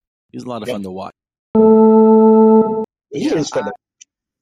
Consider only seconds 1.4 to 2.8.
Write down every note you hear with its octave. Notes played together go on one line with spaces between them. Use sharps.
A3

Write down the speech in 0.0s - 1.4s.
He was a lot of Yeah. fun to watch.